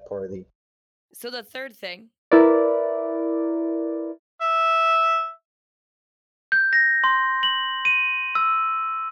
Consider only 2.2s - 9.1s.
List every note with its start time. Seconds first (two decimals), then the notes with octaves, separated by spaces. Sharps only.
2.31 E4 A#4 B4 D5
4.41 E5
6.52 G6
6.73 A#6
7.04 C6
7.43 F#7
7.85 D#7
8.35 E6